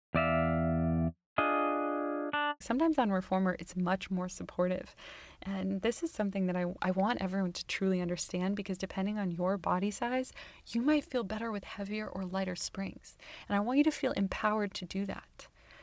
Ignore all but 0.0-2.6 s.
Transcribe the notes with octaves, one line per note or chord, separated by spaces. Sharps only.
E2 D5 E5 F5
D4 F4 G#4 D#5
D4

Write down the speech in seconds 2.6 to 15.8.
Sometimes on reformer it's much more supportive. And this is something that I, I want everyone to truly understand because depending on your body size you might feel better with heavier or lighter springs. And i want you to feel empowered to do that.